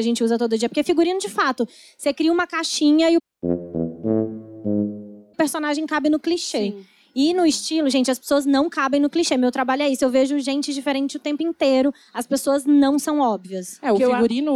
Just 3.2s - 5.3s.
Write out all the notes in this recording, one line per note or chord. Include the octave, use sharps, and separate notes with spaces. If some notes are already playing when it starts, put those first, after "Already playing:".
F2
E2
A2
G#2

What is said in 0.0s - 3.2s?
a gente usa todo dia, porque figurino de fato, você cria uma caixinha e o